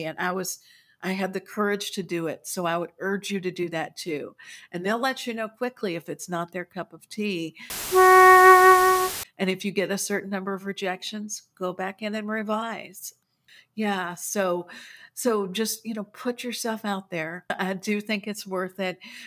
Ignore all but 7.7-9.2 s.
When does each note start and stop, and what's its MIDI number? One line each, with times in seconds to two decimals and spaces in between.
7.92 9.04 66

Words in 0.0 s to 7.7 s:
And I was, I had the courage to do it. So I would urge you to do that too. And they'll let you know quickly if it's not their cup of tea.